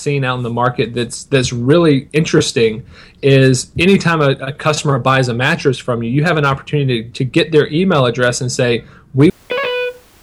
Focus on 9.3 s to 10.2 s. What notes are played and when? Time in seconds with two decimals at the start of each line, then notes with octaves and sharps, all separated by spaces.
9.51 B4
9.57 C#5
9.64 B4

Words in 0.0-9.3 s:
seen out in the market that's that's really interesting is anytime a, a customer buys a mattress from you, you have an opportunity to, to get their email address and say, "We